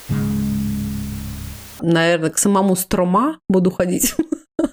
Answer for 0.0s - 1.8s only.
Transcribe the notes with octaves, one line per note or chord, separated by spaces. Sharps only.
D1 G#2 C#3 G#3